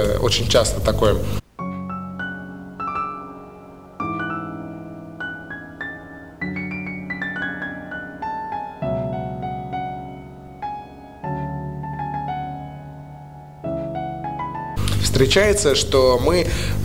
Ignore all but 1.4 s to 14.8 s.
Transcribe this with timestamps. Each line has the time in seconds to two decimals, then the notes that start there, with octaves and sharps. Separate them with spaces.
1.59 F#2 C#3 F#3 C#6
1.89 E6
2.19 F#6
2.80 E6
2.87 D6
2.95 E6
4.00 G#2 E3 D6
4.19 F#6
4.30 E6
5.20 F#6
5.50 G#6
5.81 A6
6.41 F#2 D3 F#3 B6
6.56 C#7
6.71 D7
6.87 C#7
7.10 B6
7.22 A6
7.36 F#6
7.42 G#6
7.62 G#6
7.91 F#6
8.22 A5
8.52 G#5
8.82 C#2 B2 F#3 E5
9.13 F#5
9.42 F#5
9.73 F#5
10.62 G#5
11.23 D2 C#3 F#3 A5
11.83 A5
11.93 A5
11.99 G#5
12.14 G#5
12.28 F#5
13.64 C#2 C#3 E3 E5
13.95 F#5
14.24 G#5
14.39 B5
14.55 A5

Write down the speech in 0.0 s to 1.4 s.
очень часто такое